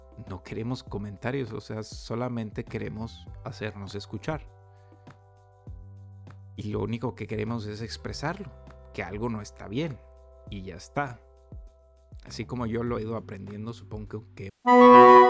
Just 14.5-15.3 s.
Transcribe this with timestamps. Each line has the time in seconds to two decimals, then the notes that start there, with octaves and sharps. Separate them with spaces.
14.66 B3 B5
14.81 C#6
14.94 F#4 B5
15.08 B5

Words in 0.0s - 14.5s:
no queremos comentarios, o sea, solamente queremos hacernos escuchar. Y lo único que queremos es expresarlo, que algo no está bien, y ya está. Así como yo lo he ido aprendiendo, supongo que